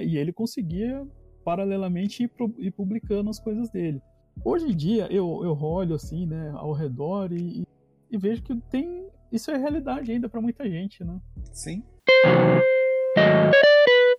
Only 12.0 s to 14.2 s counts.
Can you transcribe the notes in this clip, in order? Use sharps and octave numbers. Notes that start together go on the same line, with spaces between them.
C5
E2 C3 D#3 F#3
G#2 D#3 F#3 A3 D#5
C#5
D5
B4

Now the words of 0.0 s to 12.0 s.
E ele conseguia, paralelamente, ir, ir publicando as coisas dele. Hoje em dia, eu, eu olho assim, né, ao redor e, e vejo que tem. Isso é realidade ainda para muita gente, né? Sim.